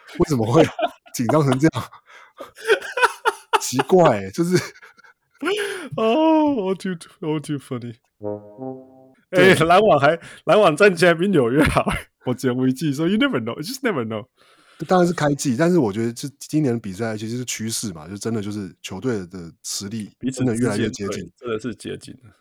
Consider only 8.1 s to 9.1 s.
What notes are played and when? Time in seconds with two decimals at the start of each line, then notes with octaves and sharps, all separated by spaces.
8.23 G#2
8.59 C3